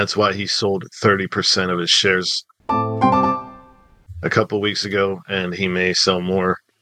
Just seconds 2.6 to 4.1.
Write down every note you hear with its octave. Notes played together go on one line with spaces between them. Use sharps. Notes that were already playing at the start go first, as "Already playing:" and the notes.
A2 A3 C4 A5 D6
C3 G3 C4 G5 C6
A5 D6
A5 D6